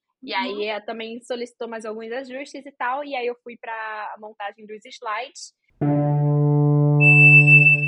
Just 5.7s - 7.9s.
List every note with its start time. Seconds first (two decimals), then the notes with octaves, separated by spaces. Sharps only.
5.81 D3
7.01 E7